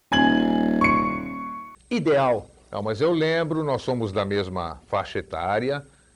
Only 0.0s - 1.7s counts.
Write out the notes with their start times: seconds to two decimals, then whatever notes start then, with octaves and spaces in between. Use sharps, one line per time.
0.12 D#1 G#5 G#6 F#7
0.81 C#6 C#7